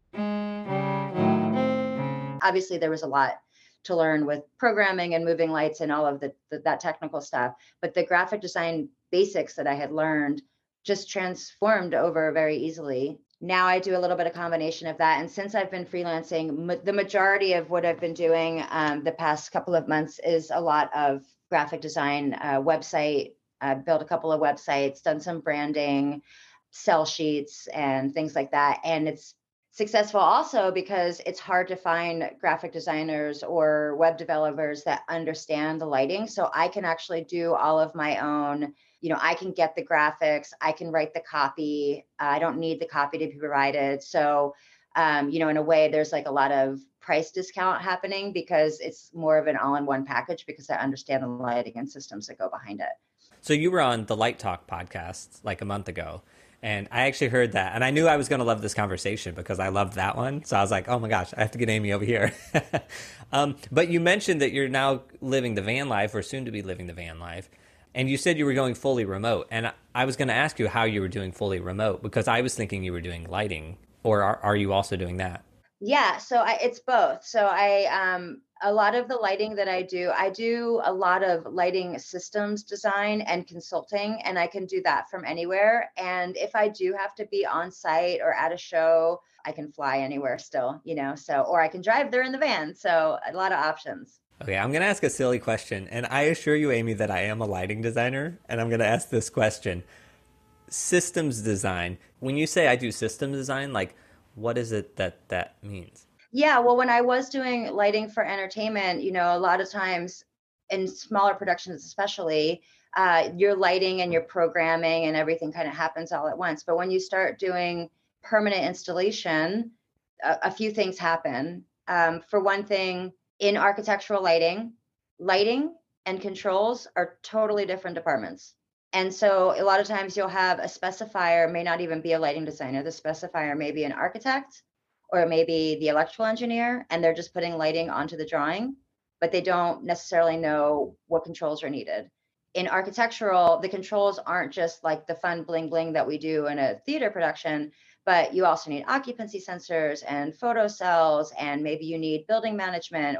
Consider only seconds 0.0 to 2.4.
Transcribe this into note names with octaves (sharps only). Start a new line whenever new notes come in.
G#3
C#3 G3
A2 D#3 F#3
C4
C#3